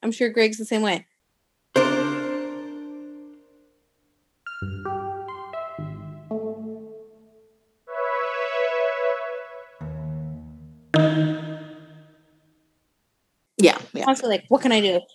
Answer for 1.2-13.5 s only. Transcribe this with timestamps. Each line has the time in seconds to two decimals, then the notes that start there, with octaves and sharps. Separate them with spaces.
1.76 D4 A#4 C5
4.46 F6
4.62 G2
4.85 G4
5.28 C6
5.53 E5
5.79 G#1
6.31 A3
7.87 B4 C#5 E5
9.81 D#2
10.94 D#3 D#4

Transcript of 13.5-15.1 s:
Yeah. yeah. Constantly like, what can I do?